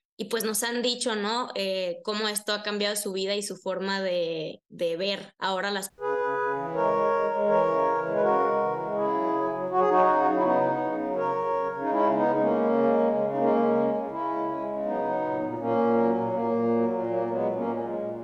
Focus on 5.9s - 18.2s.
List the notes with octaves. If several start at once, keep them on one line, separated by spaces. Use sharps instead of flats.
C#3 G#4 B4
C#3
C#3
E3
G#3 A#4 C#5
G#3
G#3
G#3
E3 A#4 C#5
C#3
E3
G#3
B4
C#3 F#4 A#4
G#3
E3
G#3
C#3 E4 G#4
F#3
F#3
F#3
F#3 F#4
G#4
F#3 D#4 F#4
C#3
F#3
E4
C#3 B3 D#4
C#3
C#3
F#3
C#3 A#4 C#5
C#3
C#3
C#3
D#4
G#3 C#4 E4
G#3
B3 D#4
G#3
A#3 C#4
C#3
C#3
G#3
C#3
C#3
D#4
G#3 A#3 C#4
G#3
C#3
C#3
C#3 C#4 E4
G#3
G#3
C#3
F#3 B3 D#4
F#3
A#2
A#2
A#2 A#3 C#4
A#2
F#3
A#2
A#2 A#3
A#2
F#3
A#2
F#3 A#3
F#3
G#3 B3
A#2
A#3 C#4
A#2
G#3
A#2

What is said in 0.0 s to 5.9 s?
y pues nos han dicho, ¿no? Eh, cómo esto ha cambiado su vida y su forma de, de ver ahora las